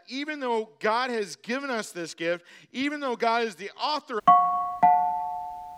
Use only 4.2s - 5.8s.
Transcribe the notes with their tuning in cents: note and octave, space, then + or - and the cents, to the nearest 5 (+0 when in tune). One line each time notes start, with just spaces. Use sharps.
F5 +45 C#6 +0
F#5 -40 A5 +0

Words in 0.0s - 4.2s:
even though God has given us this gift, even though God is the author